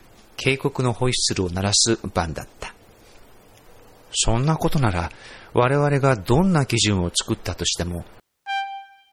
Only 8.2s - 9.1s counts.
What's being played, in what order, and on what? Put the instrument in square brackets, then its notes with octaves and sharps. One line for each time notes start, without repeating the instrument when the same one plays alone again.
[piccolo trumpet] G5